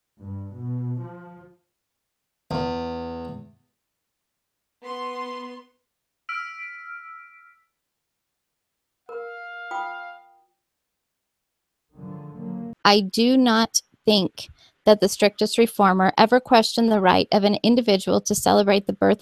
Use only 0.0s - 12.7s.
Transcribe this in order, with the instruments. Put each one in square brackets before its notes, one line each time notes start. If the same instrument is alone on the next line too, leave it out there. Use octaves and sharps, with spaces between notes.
[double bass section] G2
B2
F3
[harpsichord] E2
[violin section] B3 C6
[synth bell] E6 F6 B6 D7
[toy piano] A#4 [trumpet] F5
[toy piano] F4 G5 D#6
[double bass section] G#2 D3 D#3 F3 F#3
F#3 A#3